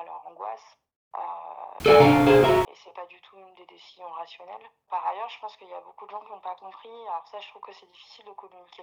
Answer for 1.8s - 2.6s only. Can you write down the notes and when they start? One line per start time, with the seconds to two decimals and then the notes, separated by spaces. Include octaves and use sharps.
1.86 A4 A#4 D5 F5 F#5 G#5
2.00 C3 D4 F5 A#5
2.27 G#4 C5 F5
2.43 F#4 E5 A#5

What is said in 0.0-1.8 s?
à leur angoisse. Euh,